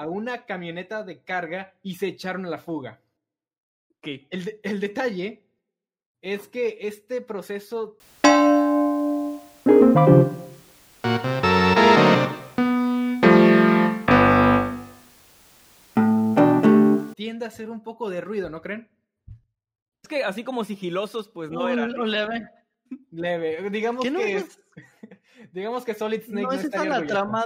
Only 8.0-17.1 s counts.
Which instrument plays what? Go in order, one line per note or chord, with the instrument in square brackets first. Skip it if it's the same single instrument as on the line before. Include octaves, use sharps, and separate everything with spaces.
[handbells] D4 D5 F5 G#5 C6
[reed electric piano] C4 D4 D#4 G#4 A#4
A#3 C4
D#3 C5 F5 B5 D6
C#3 F3 D4 F4 G4 C5
[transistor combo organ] A#2 F#4
C3
F#2 A4 A#4 E6
G#3 A#3 E4 F4 A4 A#4
D3 F#3 A3 A#3 C4 D#4
C3 D4
[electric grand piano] B3
F3 G3 A3
G1 B3
[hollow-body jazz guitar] A2
E2 B2 D4 G5
D3 A3 G4